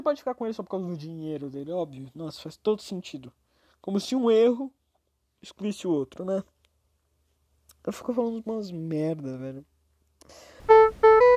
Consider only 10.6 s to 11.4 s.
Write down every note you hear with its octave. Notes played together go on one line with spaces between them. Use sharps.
A4
A4
B4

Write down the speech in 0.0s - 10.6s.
pode ficar com ele só por causa do dinheiro dele, óbvio. Nossa, faz todo sentido. Como se um erro excluísse o outro, né? Eu fico falando umas merda, velho.